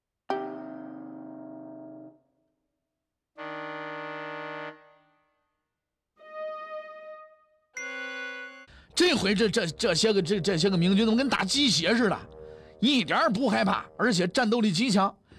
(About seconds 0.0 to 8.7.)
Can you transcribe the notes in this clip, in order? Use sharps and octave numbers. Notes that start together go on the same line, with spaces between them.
C3 D#3 G4
D#3 D4
D#5
C4 B4 C#5 F#6 C7